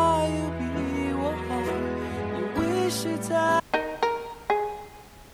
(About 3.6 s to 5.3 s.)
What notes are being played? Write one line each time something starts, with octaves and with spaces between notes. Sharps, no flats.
D#4 A#4
A#4
G#4